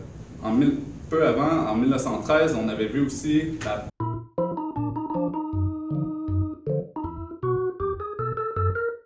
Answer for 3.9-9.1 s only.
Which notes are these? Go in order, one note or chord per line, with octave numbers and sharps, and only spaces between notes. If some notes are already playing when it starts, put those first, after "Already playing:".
A#2 E4
F3 E4
D#4
A#2 D4
D#4
D#4
F3 D4
D#4
F#2
D3 F3
F#2
D3 F3
D#4
E2 E4
B2 F#4
E2 G4
G#4
B2 A4
A4
F#2 A4
A#4